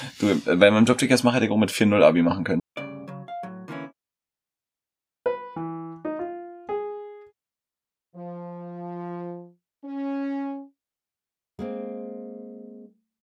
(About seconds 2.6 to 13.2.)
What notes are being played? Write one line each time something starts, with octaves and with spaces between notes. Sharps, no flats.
D2 G2 C#3 D5
C#3 F#3
F5
A2 F#3
D3 E3 A#3 C4 C#4 E4
B4
E3
D#4
F4
G#4
F3
C#4
G#3 A#3 C4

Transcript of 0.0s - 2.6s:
Du, äh, bei meinem Job, das mache hätte ich auch mit 4-0 Abi machen können.